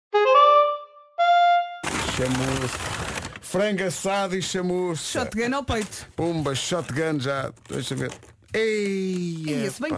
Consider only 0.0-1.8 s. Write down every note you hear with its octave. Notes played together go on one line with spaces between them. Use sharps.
G#4
C5
D5
F5